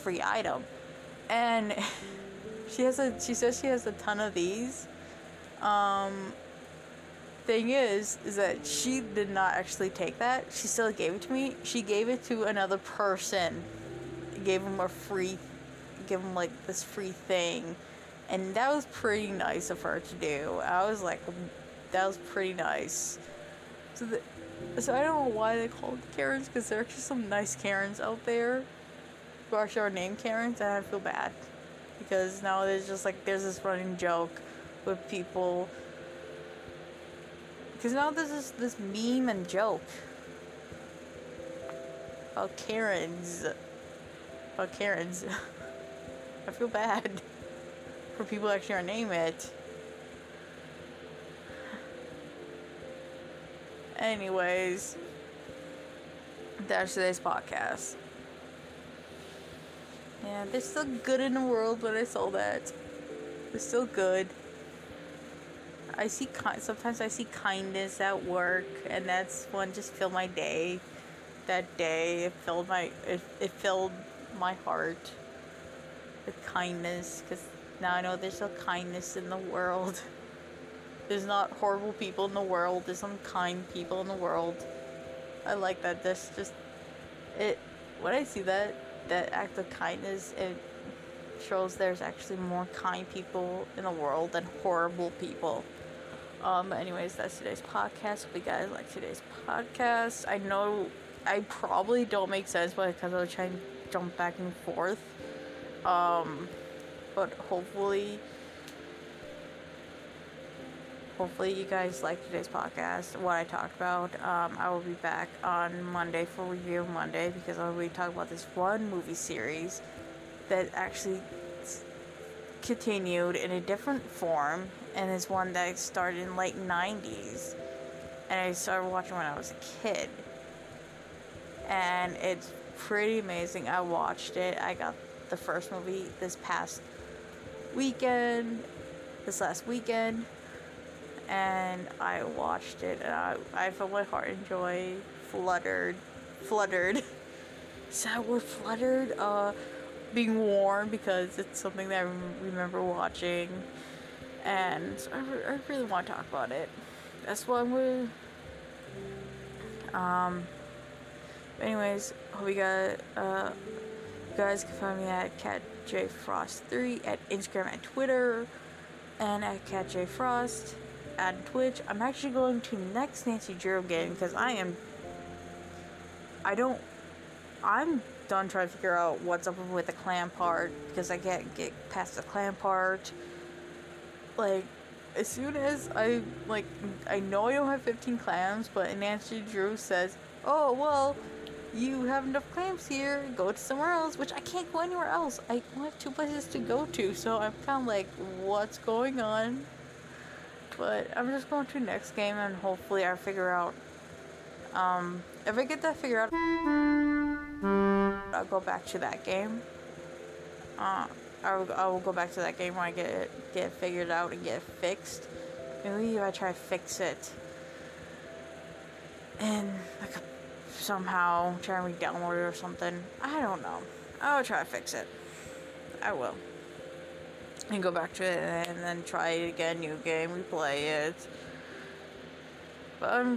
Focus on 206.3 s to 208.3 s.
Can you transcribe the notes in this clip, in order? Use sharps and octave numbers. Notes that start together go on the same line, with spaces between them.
E4
D4
G3